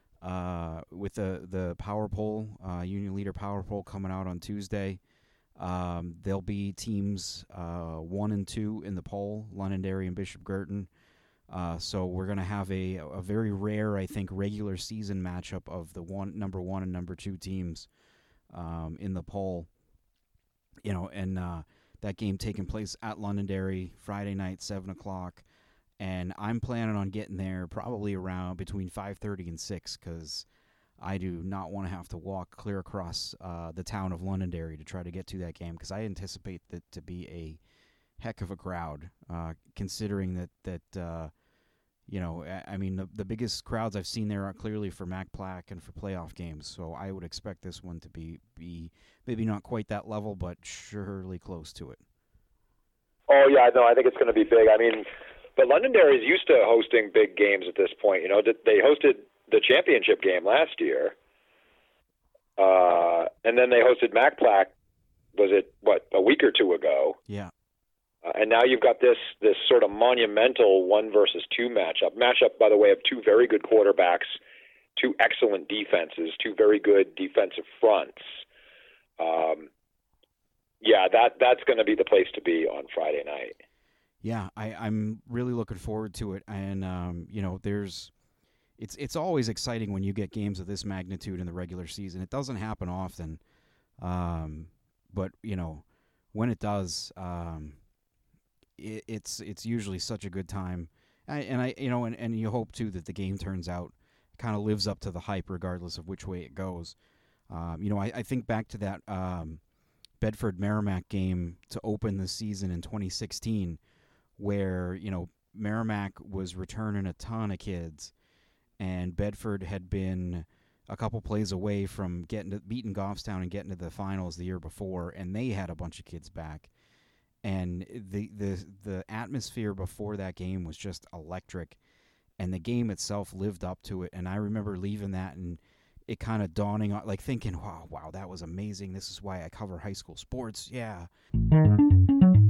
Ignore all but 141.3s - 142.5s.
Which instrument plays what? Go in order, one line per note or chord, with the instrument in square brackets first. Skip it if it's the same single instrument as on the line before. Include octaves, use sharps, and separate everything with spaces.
[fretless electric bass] A1
D#3
G#2
D4
F#2
C#4
F#3
G#2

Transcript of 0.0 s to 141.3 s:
uh, with the the power poll, uh, Union Leader power poll coming out on Tuesday. Um, there'll be teams uh, one and two in the poll, Londonderry and Bishop Guertin. Uh, so we're going to have a, a very rare, I think, regular season matchup of the one number one and number two teams um, in the poll. You know, and uh, that game taking place at Londonderry Friday night, seven o'clock, and I'm planning on getting there probably around between five thirty and six because I do not want to have to walk clear across uh, the town of Londonderry to try to get to that game because I anticipate that to be a heck of a crowd, uh, considering that that uh, you know I, I, mean the the biggest crowds I've seen there are clearly for Mack Plaque and for playoff games. So I would expect this one to be be maybe not quite that level, but surely close to it. Oh yeah, no, I think it's going to be big. I mean, but Londonderry is used to hosting big games at this point. You know, they hosted the championship game last year, uh, and then they hosted Mack Plaque. Was it what a week or two ago? Yeah. Uh, and now you've got this this sort of monumental one versus two matchup. Matchup, by the way, of two very good quarterbacks, two excellent defenses, two very good defensive fronts. Um, yeah, that that's going to be the place to be on Friday night. Yeah, I, I'm really looking forward to it, and um, you know, there's it's it's always exciting when you get games of this magnitude in the regular season. It doesn't happen often, um, but you know when it does, um, it, it's it's usually such a good time. I, and I you know and, and you hope too that the game turns out kind of lives up to the hype regardless of which way it goes. Um, you know I, I think back to that um, Bedford Merrimack game to open the season in 2016, where you know Merrimack was returning a ton of kids and Bedford had been a couple plays away from getting to beating Goffstown and getting to the finals the year before, and they had a bunch of kids back. And the the the atmosphere before that game was just electric, and the game itself lived up to it. And I remember leaving that and it kind of dawning on, like thinking, "Wow, wow, that was amazing. This is why I cover high school sports." Yeah,